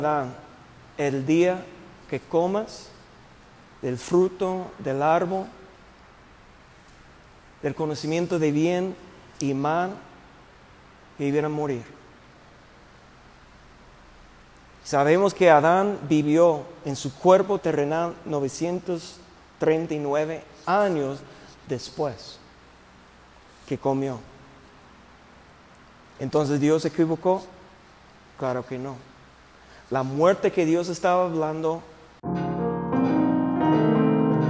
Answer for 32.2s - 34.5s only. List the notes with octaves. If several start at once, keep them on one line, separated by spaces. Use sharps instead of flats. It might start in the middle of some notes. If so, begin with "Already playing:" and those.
D#2 C#3 F3
A#3
C2 A#2 F3 C4
D#4
F4
C2 C3 D#3 D#4
A3
A#3
C4
C3 D#3